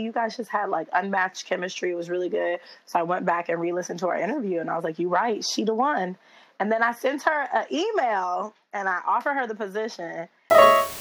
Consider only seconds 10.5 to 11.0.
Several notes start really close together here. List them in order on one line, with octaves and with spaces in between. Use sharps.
E5 D#5 C#5 C#6